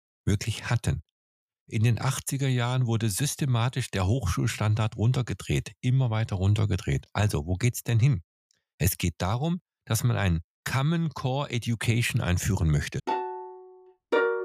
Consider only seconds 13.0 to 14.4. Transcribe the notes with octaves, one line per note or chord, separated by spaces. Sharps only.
F#4 A5
F#4 A#4 D5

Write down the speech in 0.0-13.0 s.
wirklich hatten. In den 80er Jahren wurde systematisch der Hochschulstandard runtergedreht, immer weiter runtergedreht. Also, wo geht's denn hin? Es geht darum, dass man ein Common Core Education einführen möchte.